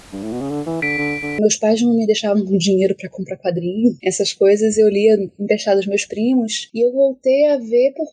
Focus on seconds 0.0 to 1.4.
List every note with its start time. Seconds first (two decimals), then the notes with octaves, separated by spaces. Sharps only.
0.13 G2
0.22 A2
0.32 B2
0.40 C#3
0.50 D3
0.66 E3
0.82 D3 B6 D7
0.98 D3
1.22 D3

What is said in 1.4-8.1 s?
meus pais não me deixavam dinheiro para comprar quadrinho. Essas coisas eu lia emprestado dos meus primos. E eu voltei a ver por